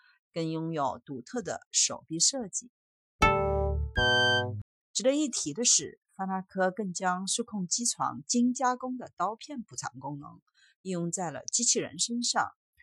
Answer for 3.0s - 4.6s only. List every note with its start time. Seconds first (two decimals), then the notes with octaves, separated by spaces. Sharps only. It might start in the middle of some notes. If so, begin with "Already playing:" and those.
3.22 D2 A2 G3 A4
3.97 G#2 B2 G6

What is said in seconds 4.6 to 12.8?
值得一提的是，发那科更将数控机床精加工的刀片补偿功能应用在了机器人身上，